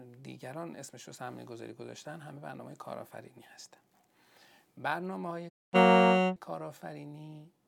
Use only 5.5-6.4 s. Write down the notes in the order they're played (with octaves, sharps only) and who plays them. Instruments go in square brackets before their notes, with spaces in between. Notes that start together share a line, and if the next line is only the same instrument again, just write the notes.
[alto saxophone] F#3 [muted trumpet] A#3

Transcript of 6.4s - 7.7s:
کارآفرینی